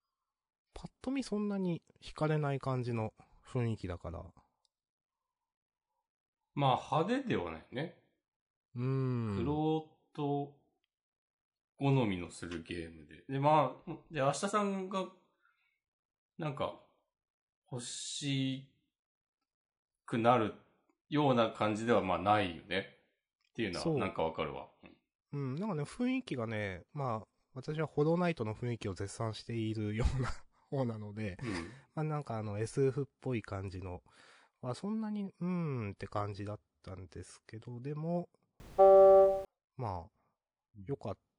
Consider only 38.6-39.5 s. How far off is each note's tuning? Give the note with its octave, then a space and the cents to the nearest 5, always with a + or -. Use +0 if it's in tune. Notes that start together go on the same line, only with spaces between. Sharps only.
G3 -25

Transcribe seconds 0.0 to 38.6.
パッと見そんなに惹かれない感じの雰囲気だから。まあ、派手ではないね。うーん。クロート好みのするゲームで。で、まあ、で、明日さんが、なんか、欲しくなるような感じではまあないよね。っていうのはなんかわかるわ。うんうん、なんかね、雰囲気がね、まあ、私はホローナイトの雰囲気を絶賛しているような方なので、まあなんかあの SF っぽい感じの、まあそんなに、うーんって感じだったんですけど、でも、